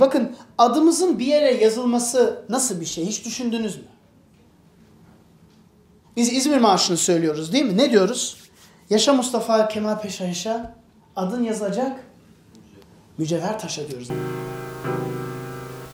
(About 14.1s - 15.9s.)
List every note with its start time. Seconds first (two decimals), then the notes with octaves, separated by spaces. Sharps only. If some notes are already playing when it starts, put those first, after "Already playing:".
Already playing: C3 D#3 F#3
14.84 C3 D#3 F#3 B3